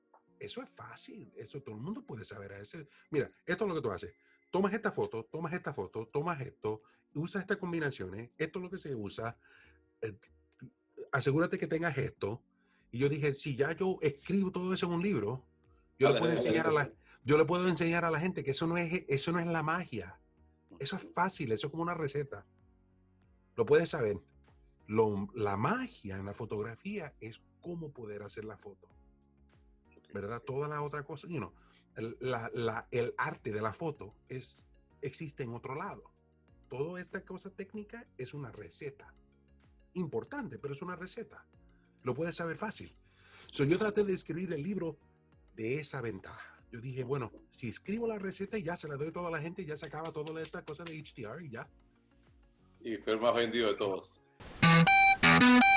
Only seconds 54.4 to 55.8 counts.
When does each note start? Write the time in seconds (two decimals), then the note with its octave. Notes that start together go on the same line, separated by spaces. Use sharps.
54.63 E3
54.87 G5
55.24 E2
55.41 B3
55.61 G5